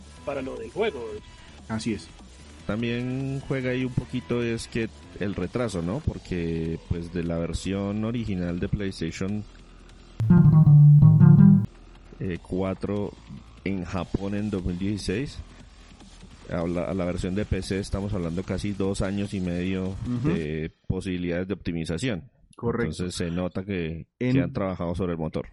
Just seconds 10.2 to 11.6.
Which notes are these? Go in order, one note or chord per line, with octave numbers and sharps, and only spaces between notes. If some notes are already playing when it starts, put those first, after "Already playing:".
Already playing: A2
F3
D#3
D3
D#3
D3
A2 D#3
D3 F3
D#3 G3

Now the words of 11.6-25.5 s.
4 eh, en Japón en 2016 a la, versión de PC estamos hablando casi dos años y medio de posibilidades de optimización. Correcto. Entonces se nota que, han trabajado sobre el motor.